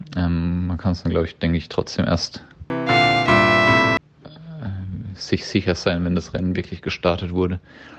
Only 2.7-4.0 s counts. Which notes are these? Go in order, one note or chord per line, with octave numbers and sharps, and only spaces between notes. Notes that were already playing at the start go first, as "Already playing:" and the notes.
Already playing: C3 E3
A#2 D3 F5
G2 A#2 E5
A2 C3